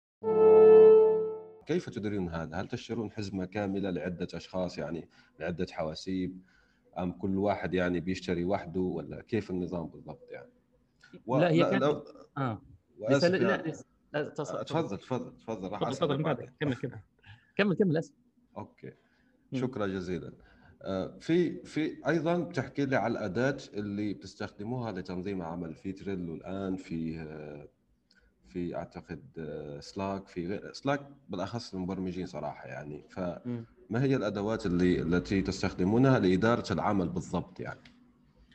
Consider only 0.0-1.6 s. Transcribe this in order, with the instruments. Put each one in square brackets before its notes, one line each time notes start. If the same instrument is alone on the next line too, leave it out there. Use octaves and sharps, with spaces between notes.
[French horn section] G#2 F3 G#3 A4